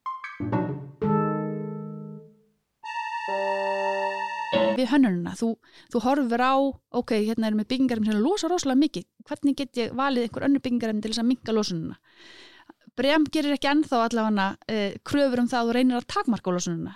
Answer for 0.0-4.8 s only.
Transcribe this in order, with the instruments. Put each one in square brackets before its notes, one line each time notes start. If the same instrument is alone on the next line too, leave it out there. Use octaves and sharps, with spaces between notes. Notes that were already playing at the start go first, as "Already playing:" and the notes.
[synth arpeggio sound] C6
D6 G6 G#6 B6 C#7
G2 A#2
B2 E3 F#3 D4 D#4 F#4
C#3
[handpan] D#3 G#3 A4
[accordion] A5 A#5
[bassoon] G3
[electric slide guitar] G#3 E4 C#5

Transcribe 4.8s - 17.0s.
við hönnununa þú, þú horfur á, ok, hérna erum við byggingarum sem losa rosalega mikið. Hvernig get ég valið einhver önnu byggingarum til þess að minka losununa Brem gerir ekki ennþá allavega uh, kröfur um það að þú reynir að takmarka losununa